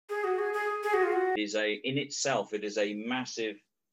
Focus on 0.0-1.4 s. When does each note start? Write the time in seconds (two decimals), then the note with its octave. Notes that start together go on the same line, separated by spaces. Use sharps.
0.10 G#4
0.24 F#4
0.39 G#4
0.53 G#4
0.83 G#4
0.94 F#4
1.03 F4
1.12 F#4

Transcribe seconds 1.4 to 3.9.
is a, in itself, it is a massive